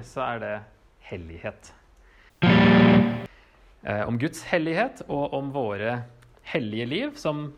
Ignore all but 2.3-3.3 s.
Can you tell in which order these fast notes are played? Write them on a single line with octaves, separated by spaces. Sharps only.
F3 A#2 G3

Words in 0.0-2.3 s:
så er det hellighet.